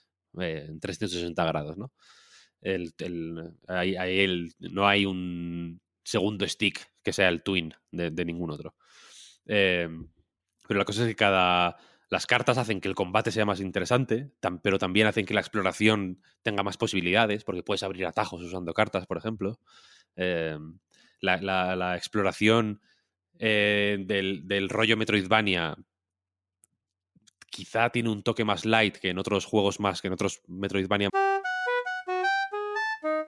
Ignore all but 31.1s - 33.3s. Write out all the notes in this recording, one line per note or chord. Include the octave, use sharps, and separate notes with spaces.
G4
F#5
B4
F#5
F#4
G5
G#4
A5
D#4